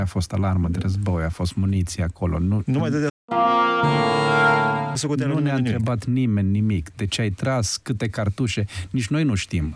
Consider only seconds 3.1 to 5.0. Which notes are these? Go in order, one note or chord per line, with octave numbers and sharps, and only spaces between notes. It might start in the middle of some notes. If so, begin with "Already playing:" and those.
F3 A#3 C4 F4
A2 D3 A#3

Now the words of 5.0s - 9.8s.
socoteală Nu ne-a întrebat nimeni nimic. De ce ai tras, câte cartușe, nici noi nu știm.